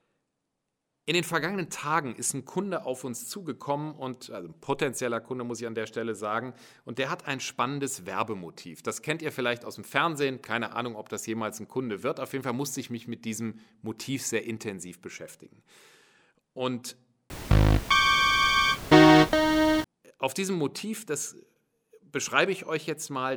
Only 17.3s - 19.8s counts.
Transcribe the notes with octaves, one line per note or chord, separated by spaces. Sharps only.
G#1
C#6 D6 G6
D#3 D#4 F#4
D#4